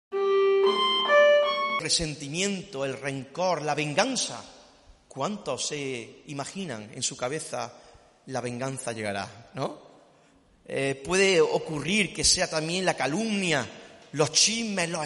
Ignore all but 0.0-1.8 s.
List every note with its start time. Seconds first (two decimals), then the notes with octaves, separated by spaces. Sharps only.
0.13 G4
0.65 C6
1.07 D5
1.44 C#6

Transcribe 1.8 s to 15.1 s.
resentimiento, el rencor, la venganza. ¿Cuántos se imaginan en su cabeza la venganza llegará? ¿No? Eh, puede ocurrir que sea también la calumnia, los chismes, los